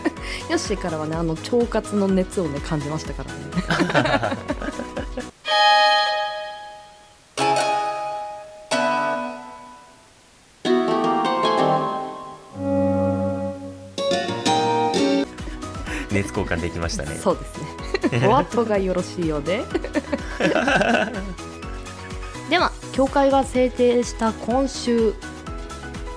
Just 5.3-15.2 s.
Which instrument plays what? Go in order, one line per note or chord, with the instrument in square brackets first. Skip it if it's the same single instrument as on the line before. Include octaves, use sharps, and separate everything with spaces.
[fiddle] D#5 G#5
[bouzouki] C#3 E4 G#5 A5
D#5 F#5 G#5
D3 B3 E5 A5
[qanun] B3 E4 F#4
A3 G4
A#3
C5 F#5
A3 G#5 C6
D#3 G3 C4
[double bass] G2 C#4
[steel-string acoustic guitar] C#5
F4 F#4
A#2
A#2 D#4 G5
C#4 G4 A4